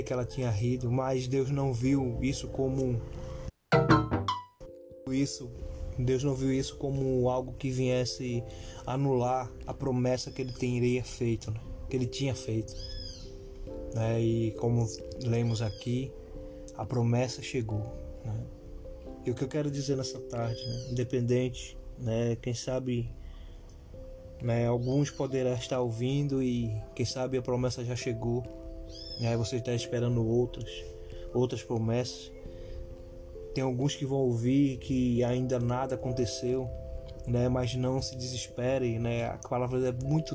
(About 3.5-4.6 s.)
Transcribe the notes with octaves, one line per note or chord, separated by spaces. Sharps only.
C2 C3 D#3 A#4 E5 E6
C2 A#2 D3 D#4 C6 E6
E2 G2
B5